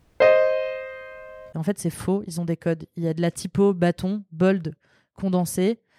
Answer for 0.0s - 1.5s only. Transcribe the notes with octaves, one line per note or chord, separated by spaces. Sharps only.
C5 D#5